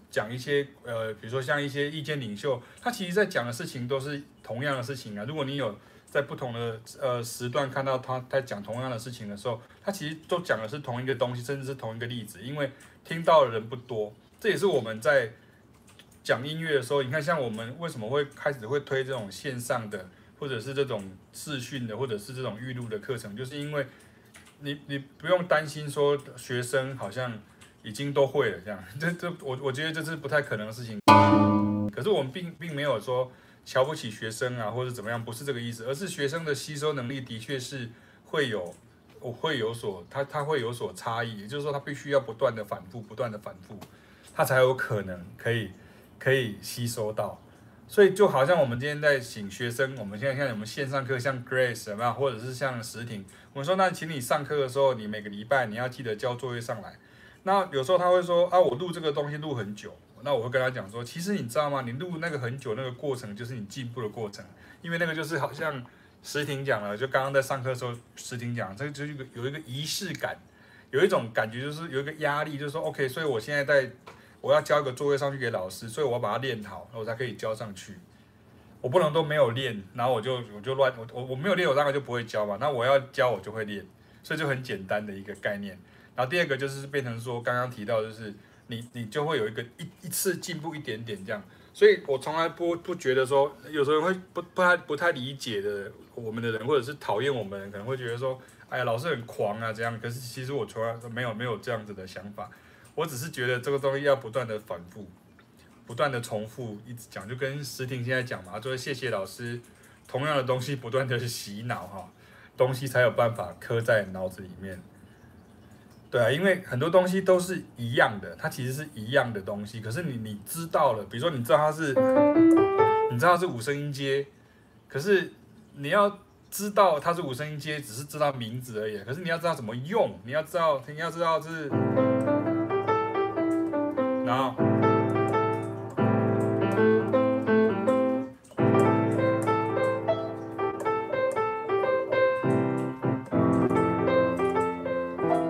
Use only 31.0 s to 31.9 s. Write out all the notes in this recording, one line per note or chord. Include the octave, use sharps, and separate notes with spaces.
G#2 B3 D4
G#2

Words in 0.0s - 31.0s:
讲一些呃，比如说像一些意见领袖，他其实在讲的事情都是同样的事情啊。如果你有在不同的呃时段看到他在讲同样的事情的时候，他其实都讲的是同一个东西，甚至是同一个例子。因为听到的人不多，这也是我们在讲音乐的时候，你看像我们为什么会开始会推这种线上的，或者是这种视讯的，或者是这种预录的课程，就是因为。你你不用担心说学生好像已经都会了这样，这这我我觉得这是不太可能的事情。